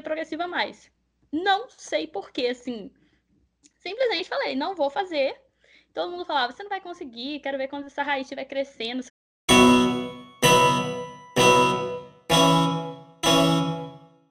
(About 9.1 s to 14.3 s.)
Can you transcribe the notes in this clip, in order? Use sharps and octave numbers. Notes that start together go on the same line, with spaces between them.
B2 F#3 B3 E4 C#6
B2 F#3 B3 E4 B5
B2 F#3 B3 E4
E3 C#4 E4
E3 C#4 E4